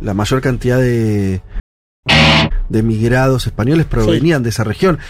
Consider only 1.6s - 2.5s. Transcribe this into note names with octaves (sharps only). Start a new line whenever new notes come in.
D#2 A2 C#3